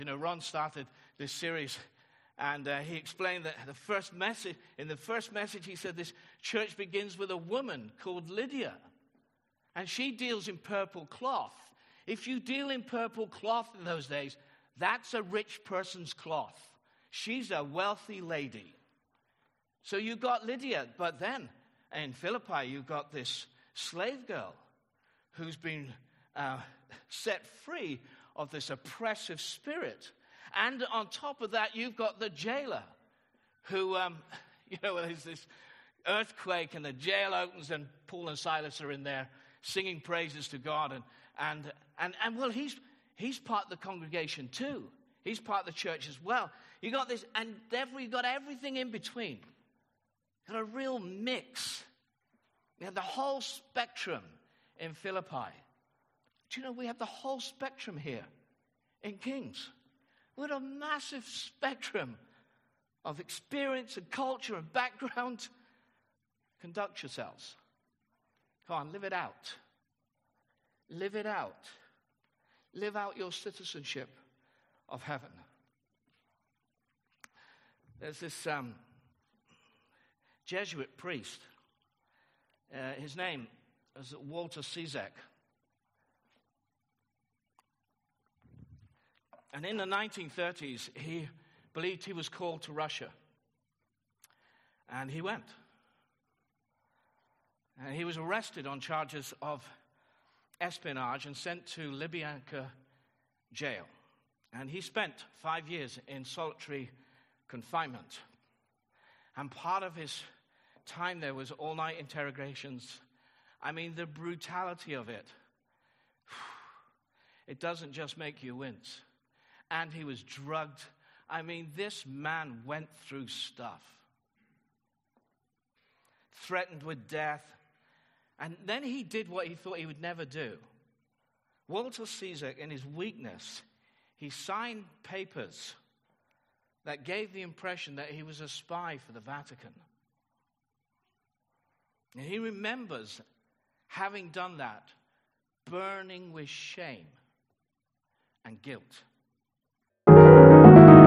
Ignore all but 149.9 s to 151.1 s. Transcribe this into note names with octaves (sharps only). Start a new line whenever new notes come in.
F#2 D#3 F#3 G#4
A#4
B4
C#4
D#4
G#2 D#3 A#3 F#4
E4
D#4